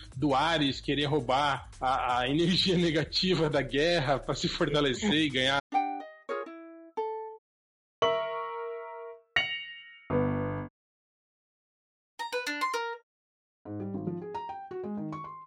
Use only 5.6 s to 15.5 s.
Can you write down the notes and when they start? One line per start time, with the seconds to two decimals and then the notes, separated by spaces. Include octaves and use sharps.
5.72 D4 G4 F#5 G5
6.00 D#5
6.29 F4 G#4 A#4 C#5
6.46 E4
6.97 A4
8.02 A#4 E5 C#6 F#7
9.36 A#6 C#7 F7 F#7
10.10 G1 B3
12.19 A#5
12.33 B4
12.47 D4
12.61 C6
12.74 A#4
13.65 G#2
13.80 G3
13.94 G#1
14.07 F3
14.21 G#4
14.34 A#5
14.49 G5
14.71 F#4
14.83 G#3
14.97 D#3
15.12 C#6
15.24 C6